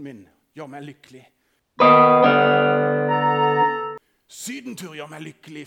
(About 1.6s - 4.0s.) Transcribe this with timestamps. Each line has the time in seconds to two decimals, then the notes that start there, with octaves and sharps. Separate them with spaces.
1.80 D#3 B3 B4 D#5
2.23 D3 B3 F6
3.08 A4 A#5